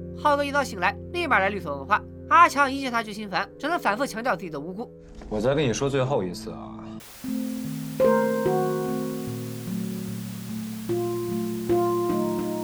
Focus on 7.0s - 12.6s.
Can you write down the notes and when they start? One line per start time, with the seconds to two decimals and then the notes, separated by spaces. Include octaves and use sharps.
7.24 A3 C4
7.65 D#3
8.00 C5
8.04 A3 C4 A#4
8.46 D#3 F#4
8.86 A3 C4
9.27 A#2
9.67 F#3 A3
10.08 A#2
10.48 F#3 A3
10.89 A#2 F4
11.29 F#3 A3
11.69 A#2 F4
12.09 F#3 A3 D#4
12.39 D#4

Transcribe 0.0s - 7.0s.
浩哥一早醒来，立马来律所问话。阿强一见他就心烦，只能反复强调自己的无辜。我再跟你说最后一次啊，